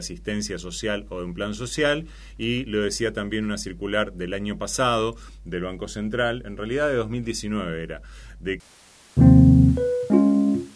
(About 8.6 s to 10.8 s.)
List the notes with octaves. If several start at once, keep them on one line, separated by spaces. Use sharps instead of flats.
D#2 C3 D#3 F3 A#3 C4
B4
G#3 C#4 F4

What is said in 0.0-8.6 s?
asistencia social o de un plan social y lo decía también una circular del año pasado del Banco Central, en realidad de 2019 era, de